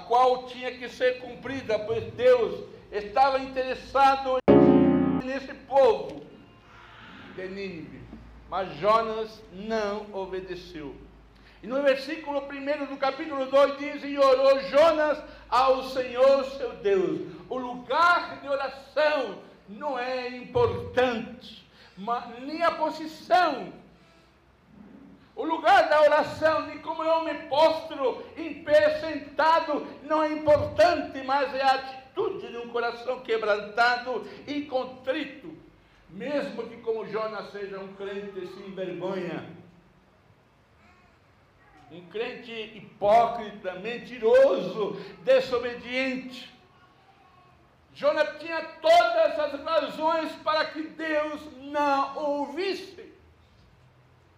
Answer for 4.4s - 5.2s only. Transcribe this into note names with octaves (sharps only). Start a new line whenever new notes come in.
F2 D3 F3 G#3 C#4
C4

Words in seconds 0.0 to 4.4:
qual tinha que ser cumprida, pois Deus estava interessado